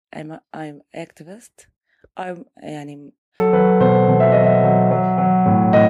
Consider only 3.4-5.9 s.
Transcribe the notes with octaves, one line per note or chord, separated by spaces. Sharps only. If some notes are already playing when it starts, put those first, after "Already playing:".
Already playing: F#3 A4
F#3 B4
B2 C5
B2
E5
F#3 D#5
E5
F#3
F#3
F#3
A2
A2 D#5